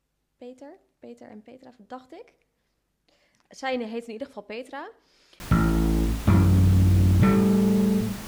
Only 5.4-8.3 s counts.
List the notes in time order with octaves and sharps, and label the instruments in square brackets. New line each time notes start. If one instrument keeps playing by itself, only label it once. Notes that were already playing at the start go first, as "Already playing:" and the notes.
[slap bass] A1
A1 F#2 E3
A2 G3 A3